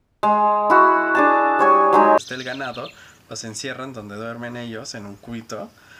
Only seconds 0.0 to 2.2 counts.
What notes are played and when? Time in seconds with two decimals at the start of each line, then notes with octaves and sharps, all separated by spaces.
0.23 G#3
0.70 E4 F#4
1.15 D4 G#4 A5
1.59 G3 C#5 G#5
1.93 F#3 G#3 D#4